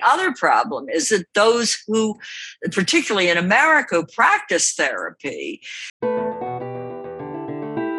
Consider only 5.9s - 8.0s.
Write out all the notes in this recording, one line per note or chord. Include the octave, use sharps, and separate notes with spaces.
A3 B4
E2
E2
B2 F#4
B2 G4
E2
E2
E2
D3
E4
D3
A3
E4 G4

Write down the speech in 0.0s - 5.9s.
other problem is that those who, particularly in America, practice therapy.